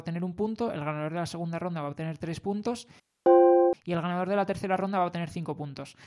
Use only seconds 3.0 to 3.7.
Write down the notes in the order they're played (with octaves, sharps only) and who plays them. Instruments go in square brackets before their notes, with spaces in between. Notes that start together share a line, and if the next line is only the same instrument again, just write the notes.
[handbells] F4 C5 G5